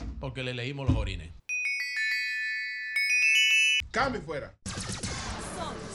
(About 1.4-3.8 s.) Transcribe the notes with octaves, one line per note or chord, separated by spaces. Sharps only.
D#7
C#7
B6
A6
B6
C#7
D#7
E7
F#7
E7